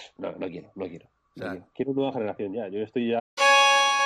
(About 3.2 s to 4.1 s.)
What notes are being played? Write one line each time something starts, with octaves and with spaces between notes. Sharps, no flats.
C#5 G#5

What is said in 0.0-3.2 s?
No, no quiero, no quiero. O sea, Quiero nueva generación ya. Yo estoy ya.